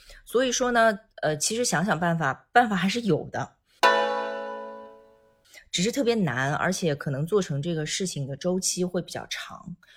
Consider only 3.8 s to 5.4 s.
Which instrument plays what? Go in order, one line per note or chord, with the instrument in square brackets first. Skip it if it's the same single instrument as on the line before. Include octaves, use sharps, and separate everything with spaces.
[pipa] A3 C#4 B4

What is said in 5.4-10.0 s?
只是特别难，而且可能做成这个事情的周期会比较长。